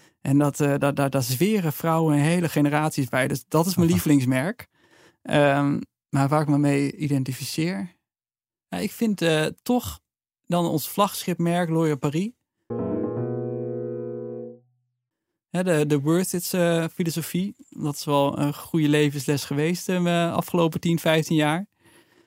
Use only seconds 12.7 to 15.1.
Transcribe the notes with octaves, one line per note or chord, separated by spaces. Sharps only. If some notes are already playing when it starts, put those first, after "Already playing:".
Already playing: A#2 A#3 F4 G#4 B4
F#2
G#2
A#2
B2